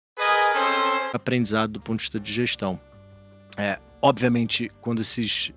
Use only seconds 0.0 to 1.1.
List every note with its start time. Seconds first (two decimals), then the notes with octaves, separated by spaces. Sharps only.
0.19 G#4 A#4 B4 D#5 G#5
0.54 C4 C#4 A4 C5 C6